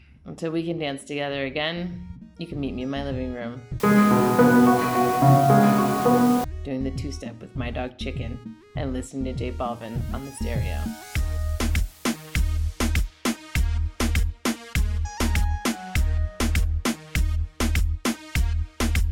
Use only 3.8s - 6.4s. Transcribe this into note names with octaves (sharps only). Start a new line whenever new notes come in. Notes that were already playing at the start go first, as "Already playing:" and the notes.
G#3
B2
B3
F#4
F#4
C#3
G#3
F#4
B3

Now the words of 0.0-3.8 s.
until we can dance together again, you can meet me in my living room